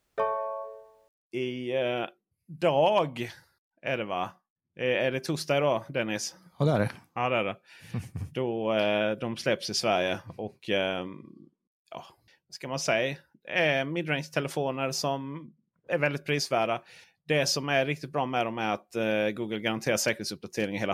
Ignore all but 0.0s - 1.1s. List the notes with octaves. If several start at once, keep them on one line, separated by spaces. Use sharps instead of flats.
A4 C#5 E5 A5 C#6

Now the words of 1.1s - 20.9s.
i eh, dag. Är det va? Är, är det torsdag idag Dennis? Ja det är det. Ja det är det. Då eh, de släpps i Sverige. Och eh, ja, vad ska man säga? Det är midrange-telefoner som är väldigt prisvärda. Det som är riktigt bra med dem är att uh, Google garanterar säkerhetsuppdatering i hela